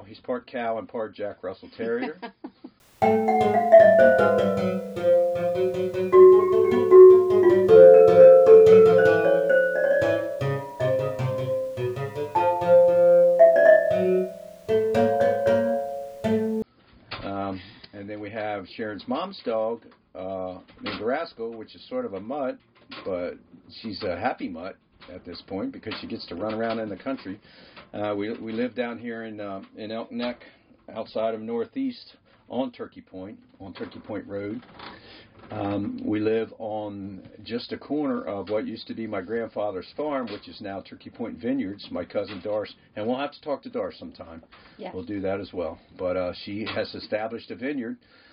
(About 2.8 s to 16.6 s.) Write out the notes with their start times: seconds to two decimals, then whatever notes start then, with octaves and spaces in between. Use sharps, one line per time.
3.02 A3 G5
3.28 F#5
3.41 G#3
3.54 F5
3.72 E5
3.80 G3 D#5
3.99 A#3 C5
4.18 G#3 B4
4.38 G3 A#4
4.57 F#3
4.96 F3
5.35 F3
5.55 F#3
5.74 F#3
5.94 F#3
6.12 G3 F#4
6.32 G#3
6.39 G4
6.52 A3
6.64 G4
6.71 B3
6.91 A#3 F#4
7.10 A#3
7.30 G#3
7.43 F4
7.50 G3
7.68 F3 A4
7.94 A#4
8.08 F3
8.20 A#4
8.46 F#3 A4
8.66 F#3
8.72 A#4
8.86 F3
8.98 C5
9.05 E3
9.25 C#5
9.50 C5
9.75 D5
9.84 C#5
9.91 D5
10.02 E3 D5
10.41 C#3
10.80 C3 D#5
10.99 C#3
11.19 C3
11.38 C3
11.77 B2
11.96 C#3
12.16 D3
12.35 F3 A5
12.61 F3
12.88 F3
13.39 E5
13.56 D5
13.66 D#5
13.91 F#3
14.69 A3
14.94 A#3 C#5
15.20 B3 C#5
15.46 A#3 C#5
16.24 A3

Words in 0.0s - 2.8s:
He's part cow and part Jack Russell Terrier.